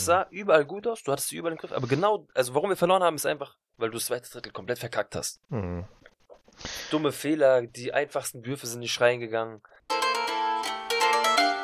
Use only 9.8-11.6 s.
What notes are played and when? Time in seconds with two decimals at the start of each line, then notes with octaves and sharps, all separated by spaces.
9.90 A#3 E4 A4 C5
10.02 C5
10.15 A#4
10.27 A#3 E4 A4
10.63 A3 E4 G4
10.90 A#4
11.00 A#3 F4 A4 C5
11.13 D5
11.24 E5
11.37 D4 G4 F5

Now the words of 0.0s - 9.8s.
sah überall gut aus, du hattest sie überall im Griff, aber genau, also warum wir verloren haben, ist einfach, weil du das zweite Drittel komplett verkackt hast. Mhm, Dumme Fehler, die einfachsten Würfe sind nicht reingegangen,